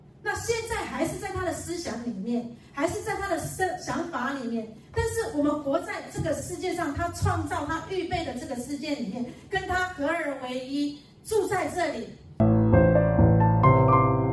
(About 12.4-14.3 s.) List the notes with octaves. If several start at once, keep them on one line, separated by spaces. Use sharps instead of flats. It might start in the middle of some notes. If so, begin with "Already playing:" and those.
Already playing: A1 A2 E5
A1 C5
D5
A1
A5
C3 C6
D6
C6